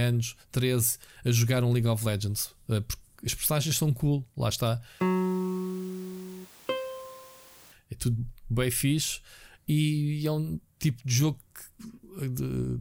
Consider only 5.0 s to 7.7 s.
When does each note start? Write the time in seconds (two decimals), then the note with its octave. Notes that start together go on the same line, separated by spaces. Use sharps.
5.01 F#3
6.69 C5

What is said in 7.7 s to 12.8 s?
é tudo bem fixe e é um tipo de jogo que, de,